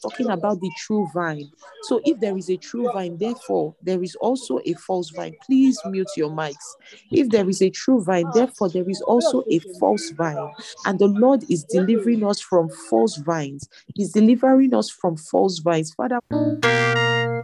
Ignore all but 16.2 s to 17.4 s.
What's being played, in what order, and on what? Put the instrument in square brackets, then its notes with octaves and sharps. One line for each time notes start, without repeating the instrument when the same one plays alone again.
[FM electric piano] A#2 D4 D#4
[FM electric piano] B2 C7 [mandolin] A#3 [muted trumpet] G4
[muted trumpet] A#5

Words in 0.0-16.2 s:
talking about the true vine. So if there is a true vine, therefore, there is also a false vine. Please mute your mics. If there is a true vine, therefore, there is also a false vine. And the Lord is delivering us from false vines. He's delivering us from false vines. Father,